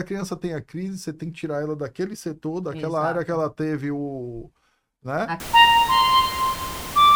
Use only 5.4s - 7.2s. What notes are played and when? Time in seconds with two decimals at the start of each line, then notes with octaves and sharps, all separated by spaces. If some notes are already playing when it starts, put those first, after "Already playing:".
5.54 A#5
5.89 C6
6.96 D6